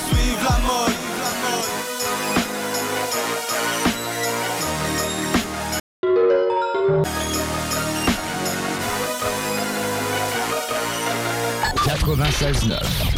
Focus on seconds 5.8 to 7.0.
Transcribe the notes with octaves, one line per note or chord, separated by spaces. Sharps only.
F#4
A#4
C#5
A#5
F6
G4
D#3